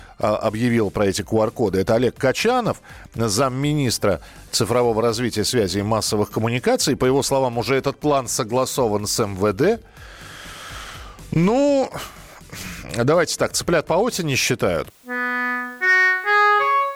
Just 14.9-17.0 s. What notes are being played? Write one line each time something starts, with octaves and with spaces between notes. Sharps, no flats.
B3
F#4
G#4
C#5